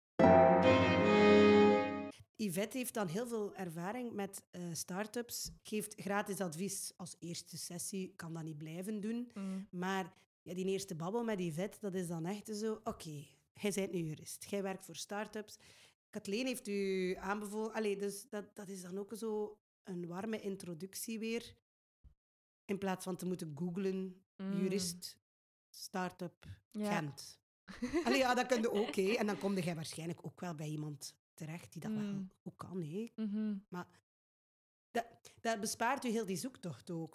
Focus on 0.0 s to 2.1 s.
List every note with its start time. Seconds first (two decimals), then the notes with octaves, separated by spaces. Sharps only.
0.19 F#2 F3 E5 G5
0.63 G#2 C4 D#4 C5
0.99 G#3 C#4 D#4 G#4